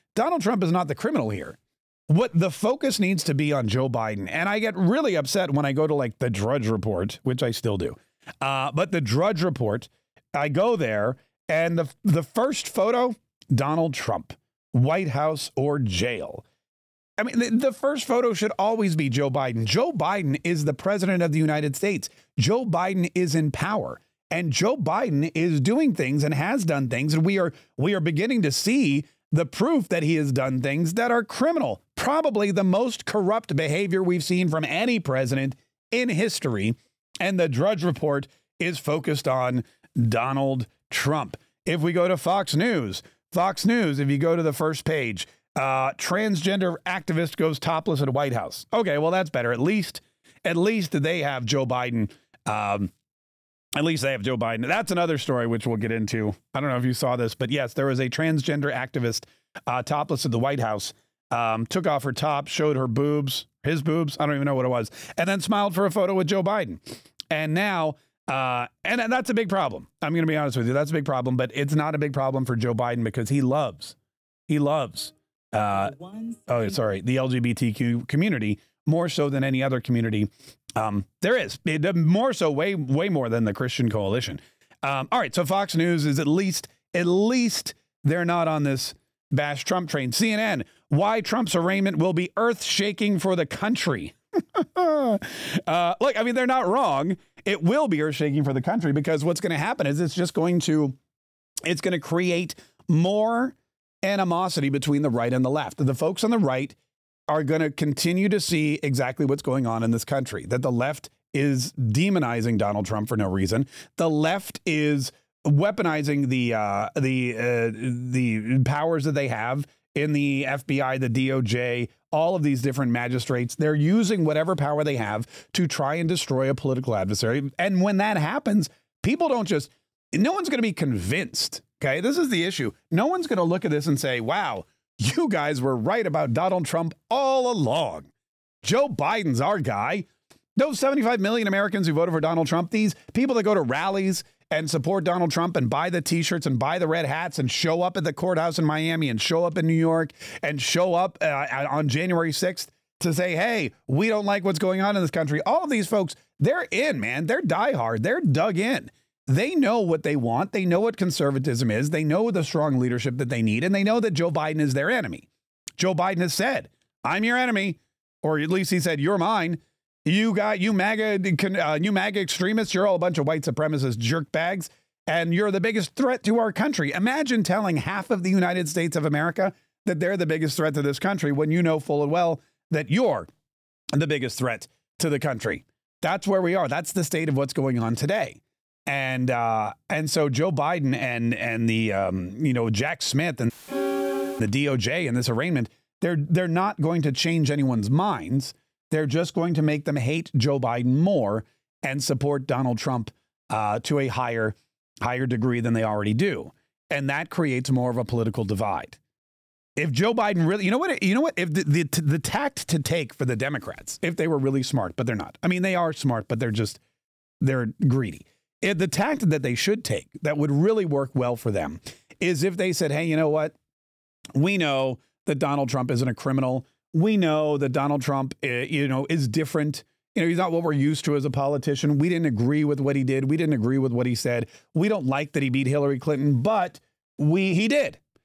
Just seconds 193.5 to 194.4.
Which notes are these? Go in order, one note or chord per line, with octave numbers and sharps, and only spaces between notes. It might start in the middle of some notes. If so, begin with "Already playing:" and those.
C#4 G4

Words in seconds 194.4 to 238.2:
the DOJ in this arraignment, they're they're not going to change anyone's minds. They're just going to make them hate Joe Biden more and support Donald Trump uh, to a higher higher degree than they already do, and that creates more of a political divide. If Joe Biden really, you know what, you know what, if the, the the tact to take for the Democrats, if they were really smart, but they're not. I mean, they are smart, but they're just they're greedy it, the tactic that they should take that would really work well for them is if they said, hey, you know what? We know that Donald Trump isn't a criminal. We know that Donald Trump, uh, you know, is different. You know, he's not what we're used to as a politician. We didn't agree with what he did. We didn't agree with what he said. We don't like that he beat Hillary Clinton, but we he did.